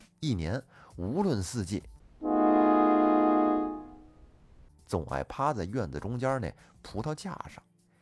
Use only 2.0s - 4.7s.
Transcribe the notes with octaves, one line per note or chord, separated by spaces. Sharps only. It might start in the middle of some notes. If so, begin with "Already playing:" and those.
A3 B3 D#4 F4 F#4 G#4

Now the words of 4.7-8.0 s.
总爱趴在院子中间那葡萄架上。